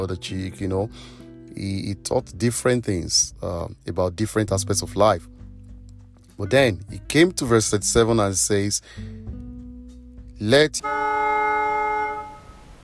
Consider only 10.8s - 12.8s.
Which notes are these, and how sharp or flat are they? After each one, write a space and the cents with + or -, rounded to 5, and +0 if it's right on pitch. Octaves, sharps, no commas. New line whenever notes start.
D4 +0 G#4 +40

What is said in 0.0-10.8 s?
other cheek. You know, he, he taught different things uh, about different aspects of life. But then he came to verse 37 and says, Let